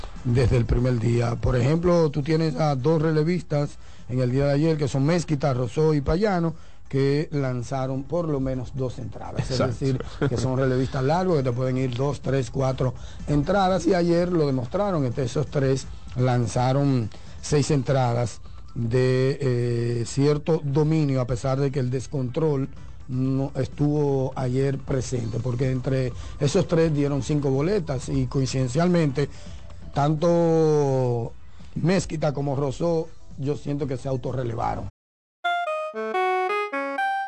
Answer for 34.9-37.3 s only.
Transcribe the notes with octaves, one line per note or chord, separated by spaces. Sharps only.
F5
D#5
A3
F#4
G#4
C#4
G5